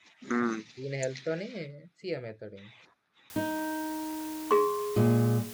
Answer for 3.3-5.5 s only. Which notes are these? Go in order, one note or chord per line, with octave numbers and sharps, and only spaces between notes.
D#4
G#4 C6
A#2 G#3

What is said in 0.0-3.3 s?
ఈయన హెల్ప్ తోని సీఎం అవుతాడు ఈయన.